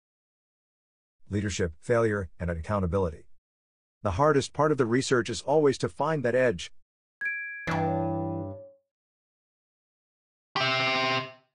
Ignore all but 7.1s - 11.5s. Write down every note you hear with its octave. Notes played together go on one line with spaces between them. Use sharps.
G#6 D7
G2 E3 D4
C#5
G4 E5